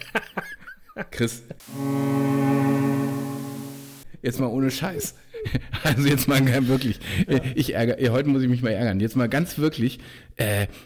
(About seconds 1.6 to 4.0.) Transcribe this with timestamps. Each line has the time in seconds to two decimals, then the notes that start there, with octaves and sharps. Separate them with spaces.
1.71 A#2 C#3